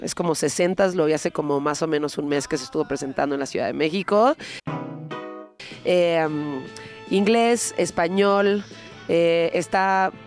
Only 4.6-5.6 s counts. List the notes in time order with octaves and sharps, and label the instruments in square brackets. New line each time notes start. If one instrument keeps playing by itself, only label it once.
[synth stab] C3 E3 B3 [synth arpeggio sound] D#3 [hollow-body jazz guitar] C#4 D#4 B4
[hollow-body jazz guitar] G#3 F#4 B4 [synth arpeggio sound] D#4 [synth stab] D#5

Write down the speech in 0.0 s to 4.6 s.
Es como 60, lo vi hace como más o menos un mes que se estuvo presentando en la Ciudad de México.